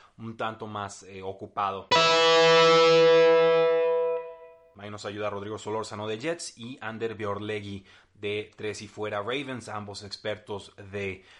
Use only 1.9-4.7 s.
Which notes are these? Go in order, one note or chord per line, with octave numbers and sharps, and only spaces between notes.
B4 E5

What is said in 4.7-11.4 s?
Ahí nos ayuda Rodrigo Solórzano de Jets y Ander Biorlegui de Tres y Fuera Ravens, ambos expertos de